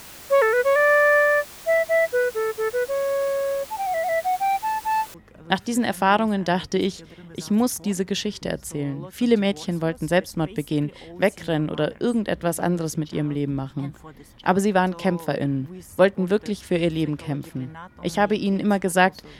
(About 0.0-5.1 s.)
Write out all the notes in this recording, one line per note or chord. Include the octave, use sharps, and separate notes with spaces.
C#5
A4
B4
C#5
D5
E5
E5
B4
A4
A4
B4
C#5
A5
G5
F#5
E5
F#5
E5
F#5
G5
A5
A5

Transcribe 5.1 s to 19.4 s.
Nach diesen Erfahrungen dachte ich, ich muss diese Geschichte erzählen. Viele Mädchen wollten Selbstmord begehen, wegrennen oder irgendetwas anderes mit ihrem Leben machen. Aber sie waren Kämpferinnen, wollten wirklich für ihr Leben kämpfen. Ich habe ihnen immer gesagt,